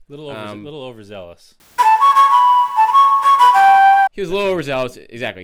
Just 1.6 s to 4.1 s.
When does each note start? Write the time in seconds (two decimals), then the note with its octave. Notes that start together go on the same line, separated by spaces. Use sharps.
1.79 B5
1.84 A5
2.01 C#6
2.16 C#6
2.31 B5
2.77 A5
2.87 B5
2.93 C#6
3.24 C#6
3.39 B5
3.54 G5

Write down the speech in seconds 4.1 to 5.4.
He was a little overzealous. Exactly.